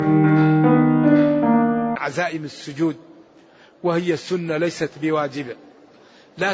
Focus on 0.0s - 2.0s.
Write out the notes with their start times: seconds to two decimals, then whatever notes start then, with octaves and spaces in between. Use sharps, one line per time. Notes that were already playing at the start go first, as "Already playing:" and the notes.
Already playing: D#3 G3
0.24 D#3
0.64 B3
1.03 D4
1.43 A#3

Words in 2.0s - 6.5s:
عزائم السجود وهي السنة ليست بواجبة. لا